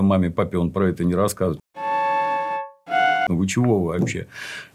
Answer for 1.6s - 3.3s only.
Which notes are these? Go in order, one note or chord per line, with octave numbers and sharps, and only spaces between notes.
C#5 A5
F5 F#5